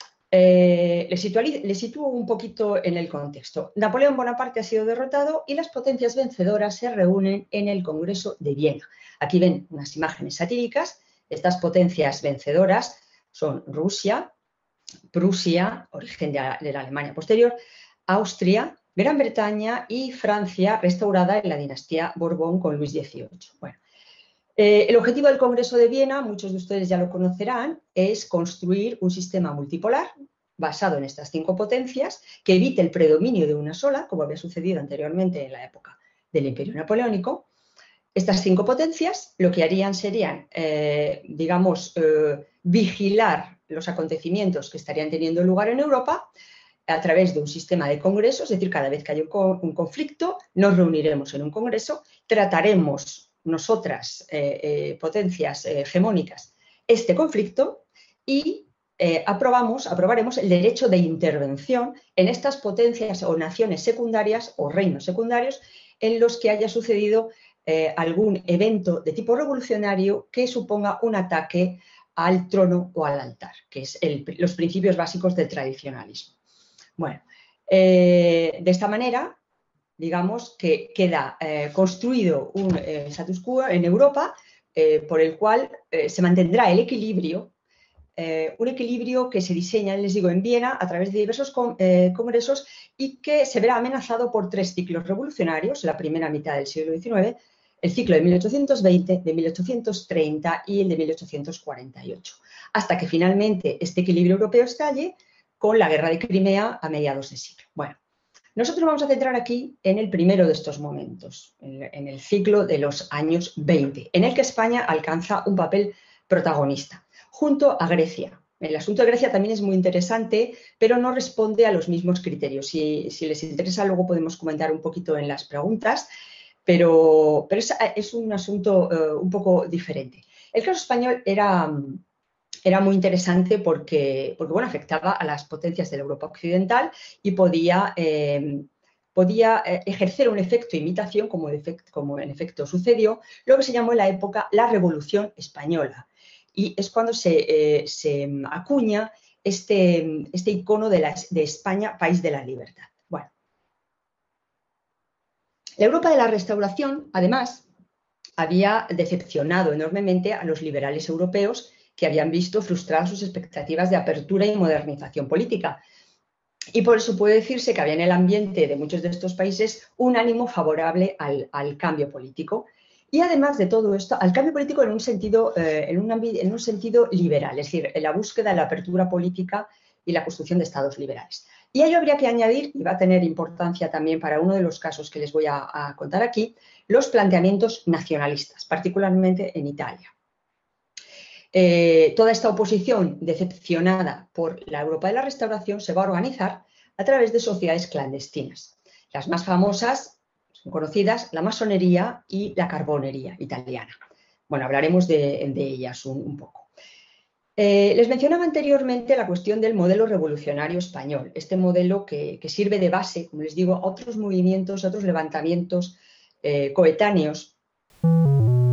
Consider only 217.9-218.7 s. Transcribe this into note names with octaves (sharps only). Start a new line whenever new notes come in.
E3
C#3
A2
B2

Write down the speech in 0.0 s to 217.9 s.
eh, le, sitúo un poquito en el contexto. Napoleón Bonaparte ha sido derrotado y las potencias vencedoras se reúnen en el Congreso de Viena. Aquí ven unas imágenes satíricas. Estas potencias vencedoras son Rusia, Prusia, origen de la Alemania posterior, Austria, Gran Bretaña y Francia, restaurada en la dinastía Borbón con Luis XVIII. Bueno, eh, el objetivo del Congreso de Viena, muchos de ustedes ya lo conocerán, es construir un sistema multipolar basado en estas cinco potencias que evite el predominio de una sola, como había sucedido anteriormente en la época del Imperio Napoleónico. Estas cinco potencias lo que harían serían, eh, digamos, eh, vigilar los acontecimientos que estarían teniendo lugar en Europa, a través de un sistema de congresos, es decir, cada vez que haya un, conflicto, nos reuniremos en un congreso, trataremos nosotras, eh, eh, potencias eh, hegemónicas, este conflicto y aprobamos, aprobaremos el derecho de intervención en estas potencias o naciones secundarias o reinos secundarios en los que haya sucedido algún evento de tipo revolucionario que suponga un ataque al trono o al altar, que es los principios básicos del tradicionalismo. Bueno, de esta manera, digamos que queda eh, construido un eh, status quo en Europa por el cual se mantendrá el equilibrio, un equilibrio que se diseña, les digo, en Viena a través de diversos congresos y que se verá amenazado por tres ciclos revolucionarios, la primera mitad del siglo XIX, el ciclo de 1820, de 1830 y el de 1848, hasta que finalmente este equilibrio europeo estalle con la guerra de Crimea a mediados de siglo. Bueno, nosotros vamos a centrar aquí en el primero de estos momentos, en el ciclo de los años 20, en el que España alcanza un papel protagonista, junto a Grecia. El asunto de Grecia también es muy interesante, pero no responde a los mismos criterios. Si, les interesa, luego podemos comentar un poquito en las preguntas, pero, es, un asunto eh, un poco diferente. El caso español era, era muy interesante porque, porque bueno, afectaba a las potencias de la Europa occidental y podía, eh, podía eh, ejercer un efecto de imitación, como, como en efecto sucedió, lo que se llamó en la época la Revolución Española. Y es cuando se, eh, acuña este, este icono de, de España, país de la libertad. Bueno, la Europa de la Restauración, además, había decepcionado enormemente a los liberales europeos que habían visto frustradas sus expectativas de apertura y modernización política. Y por eso puede decirse que había en el ambiente de muchos de estos países un ánimo favorable al, cambio político. Y además de todo esto, al cambio político en un, sentido, eh, en, un, en un sentido liberal, es decir, en la búsqueda de la apertura política y la construcción de estados liberales. Y a ello habría que añadir, y va a tener importancia también para uno de los casos que les voy a contar aquí, los planteamientos nacionalistas, particularmente en Italia. Eh, toda esta oposición decepcionada por la Europa de la Restauración se va a organizar a través de sociedades clandestinas. Las más famosas son conocidas la masonería y la carbonería italiana. Bueno, hablaremos de, ellas un, poco. Eh, les mencionaba anteriormente la cuestión del modelo revolucionario español, este modelo que, sirve de base, como les digo, a otros movimientos, a otros levantamientos eh, coetáneos